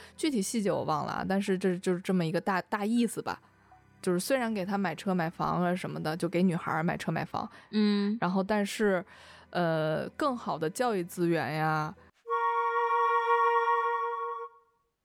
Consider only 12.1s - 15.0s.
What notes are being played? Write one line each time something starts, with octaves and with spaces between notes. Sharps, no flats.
A#4 C#6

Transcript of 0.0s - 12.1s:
具体细节我忘了啊，但是这就是这么一个大大意思吧。就是虽然给他买车买房啊什么的，就给女孩买车买房，嗯然后但是，呃，更好的教育资源呀，